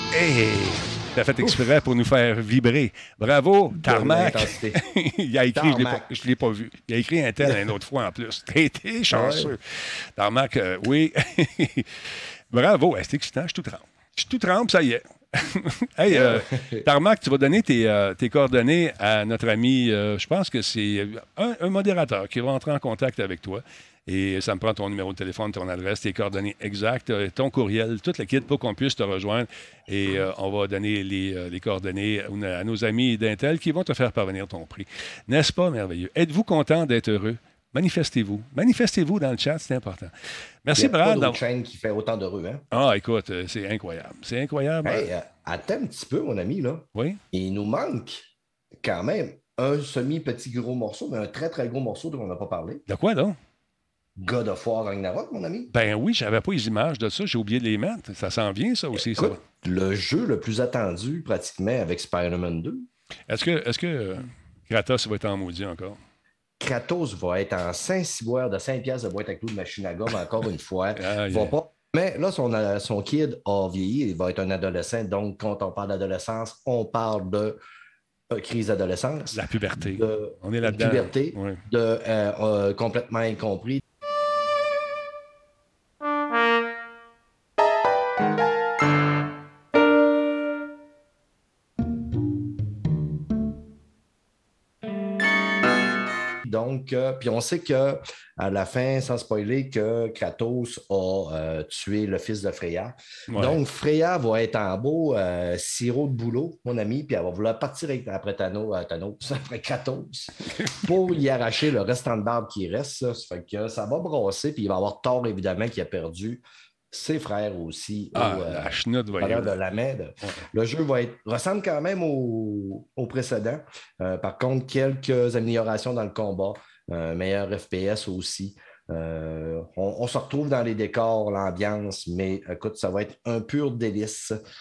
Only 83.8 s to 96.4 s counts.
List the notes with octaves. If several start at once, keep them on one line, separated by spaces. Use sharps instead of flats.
D5
D4
A#3
G#4 D#5 E5 A5 A#5
B4 D5 G5 B5
D#3 G#3 F#5
A#4 F5 G#5 A5
G1 D3 E6 C7
D4 A#4 D5
D#2 B2 A#3
G2 A#2 D4
G#2
D2 D#3
D1 D2 A3
G3 A3
C#4 D#4 A6 C#7
B2 F4 G#5
F4 D#5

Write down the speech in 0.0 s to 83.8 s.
Hey! T'as fait exprès pour nous faire vibrer. Bravo, Tarmac. il a écrit, je Tarmac. ne l'ai pas vu. Il a écrit un tel une autre fois en plus. T'es chanceux. Tarmac, euh, oui. Bravo, Hey, c'est excitant, je suis tout trempe. Je suis tout trempe, ça y est. hey, euh, Tarmac, tu vas donner tes, euh, tes coordonnées à notre ami, je pense que c'est un, un modérateur qui va entrer en contact avec toi. Et ça me prend ton numéro de téléphone, ton adresse, tes coordonnées exactes, euh, ton courriel, toute la kit pour qu'on puisse te rejoindre. Et euh, on va donner les, euh, les coordonnées à nos amis d'Intel qui vont te faire parvenir ton prix. N'est-ce pas merveilleux? Êtes-vous content d'être heureux? Manifestez-vous. Manifestez-vous dans le chat, c'est important. Merci, Il y a pas Brad. chaîne qui fait autant d'heureux, hein? Ah, écoute, c'est incroyable. C'est incroyable. Hey, euh, attends un petit peu, mon ami, là. Oui. Il nous manque quand même un semi-petit gros morceau, mais un très, très gros morceau dont on n'a pas parlé. De quoi, donc? God of War Ragnarok, mon ami. Ben oui, j'avais pas les images de ça, j'ai oublié de les mettre. Ça s'en vient, ça aussi, ça. Le jeu le plus attendu, pratiquement, avec Spider-Man 2. Est-ce que, est-ce que euh, Kratos va être en maudit encore? Kratos va être en Saint-Cyboire de 5 piastres de boîte à clous de machine à gomme, encore une fois. Aïe. Va pas... Mais là, son, euh, son kid a vieilli, il va être un adolescent. Donc, quand on parle d'adolescence, on parle de crise d'adolescence. La puberté. de On est là-dedans. puberté, Ouais. de, euh, euh, complètement incompris.